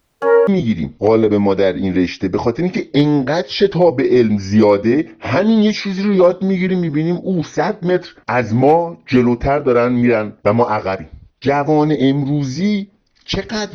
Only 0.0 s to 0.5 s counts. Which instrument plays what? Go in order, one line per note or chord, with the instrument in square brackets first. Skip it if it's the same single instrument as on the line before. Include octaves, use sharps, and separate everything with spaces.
[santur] C#4 [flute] A#4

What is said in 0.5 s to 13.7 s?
می‌گیریم. قالب ما در این رشته. به خاطر اینکه انقدر شتاب علم زیاده همین یه چیزی رو یاد می‌گیریم می‌بینیم او صد متر از ما جلوتر دارن میرن و ما عقبیم. جوان امروزی چقدر